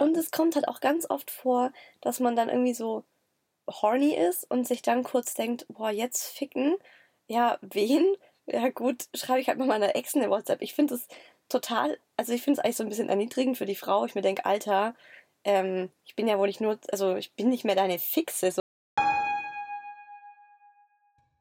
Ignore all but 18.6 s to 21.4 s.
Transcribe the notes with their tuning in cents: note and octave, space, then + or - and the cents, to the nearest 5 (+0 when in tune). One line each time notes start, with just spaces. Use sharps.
G#5 -25